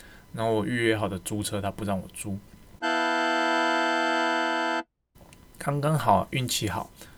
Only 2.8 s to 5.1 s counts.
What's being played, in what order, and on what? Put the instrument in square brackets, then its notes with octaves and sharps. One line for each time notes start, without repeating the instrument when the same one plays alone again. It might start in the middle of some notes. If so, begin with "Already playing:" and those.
[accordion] B3 E4 F5 A5 F#6 G6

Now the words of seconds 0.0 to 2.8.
然后我预约好的租车他不让我租，